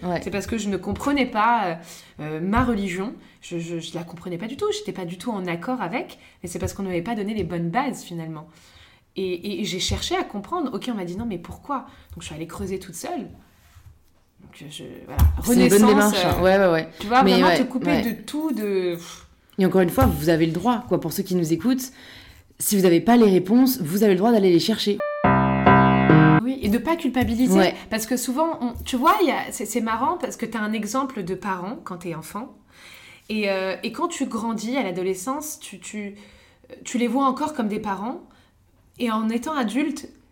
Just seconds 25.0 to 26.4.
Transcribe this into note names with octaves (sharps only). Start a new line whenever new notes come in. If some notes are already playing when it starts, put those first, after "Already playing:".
Already playing: D5
C2
C2
D#3